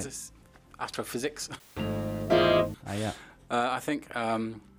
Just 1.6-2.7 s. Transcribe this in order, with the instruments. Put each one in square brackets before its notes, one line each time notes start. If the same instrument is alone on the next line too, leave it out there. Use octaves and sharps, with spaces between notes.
[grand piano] G#1 A3 F7 [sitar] F2
[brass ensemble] E2 C5 D#5 [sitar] G3 G#3 A#3 [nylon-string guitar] F4 E5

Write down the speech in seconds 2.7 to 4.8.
Ah, yeah. Uh, I think um,